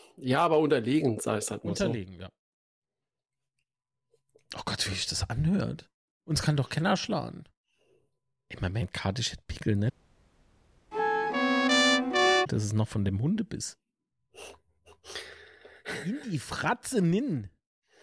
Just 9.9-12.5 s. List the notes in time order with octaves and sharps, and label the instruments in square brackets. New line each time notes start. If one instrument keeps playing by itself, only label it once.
[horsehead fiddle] A4 G#5
[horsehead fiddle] B3 C4 [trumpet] C#5
[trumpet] D5
[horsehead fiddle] F#4 [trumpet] D5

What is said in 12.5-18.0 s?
Das ist noch von dem Hundebiss. In die Fratze nin.